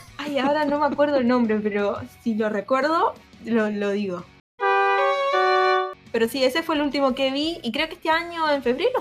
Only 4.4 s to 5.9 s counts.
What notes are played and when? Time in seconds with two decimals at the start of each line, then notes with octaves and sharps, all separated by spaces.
4.61 G4 B4
4.98 C#5
5.33 F#4 D5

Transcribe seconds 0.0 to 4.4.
Ay, ahora no me acuerdo el nombre, pero si lo recuerdo, lo, lo digo.